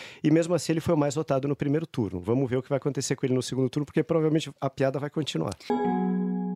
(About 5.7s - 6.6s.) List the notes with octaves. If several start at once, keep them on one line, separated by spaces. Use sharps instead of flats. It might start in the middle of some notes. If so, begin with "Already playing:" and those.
Already playing: B3 G#4 G#5
F#3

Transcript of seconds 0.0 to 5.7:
E mesmo assim ele foi o mais votado no primeiro turno. Vamos ver o que vai acontecer com ele no segundo turno, porque provavelmente a piada vai continuar.